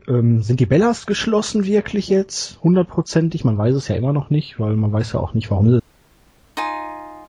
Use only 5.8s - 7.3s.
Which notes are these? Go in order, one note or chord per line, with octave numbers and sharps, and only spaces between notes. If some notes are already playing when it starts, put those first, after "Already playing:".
D#4 F4 G#5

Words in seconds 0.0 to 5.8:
Ähm, sind die Bellas geschlossen wirklich jetzt? Hundertprozentig? Man weiß es ja immer noch nicht, weil man weiß ja auch nicht, warum sie